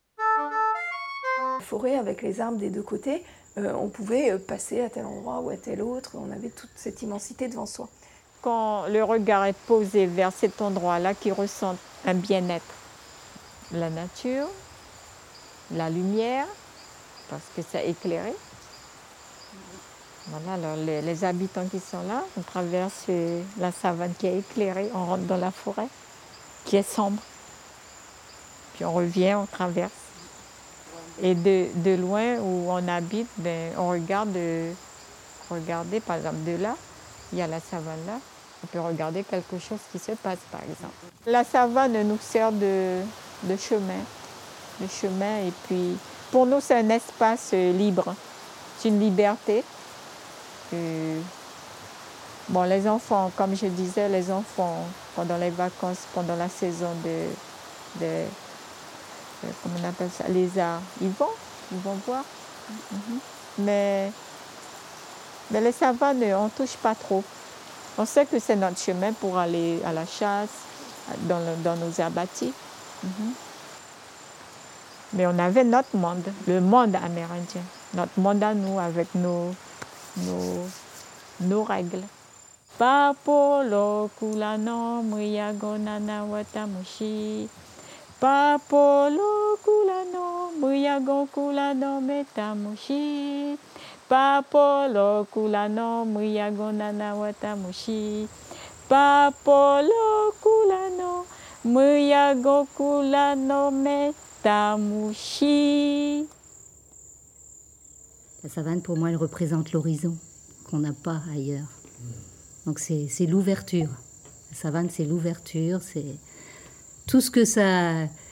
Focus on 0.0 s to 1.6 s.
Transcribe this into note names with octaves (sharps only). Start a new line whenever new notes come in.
A4
D4
A4
F5
C#6
C#6
C5
C4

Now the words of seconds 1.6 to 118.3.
forêt avec les arbres des deux côtés. on pouvait passer à tel endroit ou à tel autre. On avait toute cette immensité devant soi. Quand le regard est posé vers cet endroit-là, qui ressent un bien-être. La nature, la lumière, parce que ça éclairé. Voilà, les, habitants qui sont là, on traverse la savane qui est éclairée, on rentre dans la forêt qui est sombre. Puis on revient, on traverse. Et de, loin où on habite, ben, on regarde, regardez par exemple de là, il y a la savane là, on peut regarder quelque chose qui se passe, par exemple. La savane nous sert de, chemin, de chemin. Et puis, pour nous, c'est un espace libre. C'est une liberté. bon, les enfants, comme je disais, les enfants, pendant les vacances, pendant la saison de, de, comment on appelle ça, les arts, ils vont, ils vont voir. Mhm. Mais, mais les savanes, on ne touche pas trop. On sait que c'est notre chemin pour aller à la chasse, dans, nos abattis. Mhm. Mais on avait notre monde, le monde amérindien, notre monde à nous avec nos, nos, nos règles. Papolo kulano muyagonana watamushi. Papolo kulano muyago kulano metamushi. Watamushi. Metamushi. La savane, pour moi, elle représente l'horizon qu'on n'a pas ailleurs. Donc c'est l'ouverture. La savane, c'est l'ouverture, c'est tout ce que ça,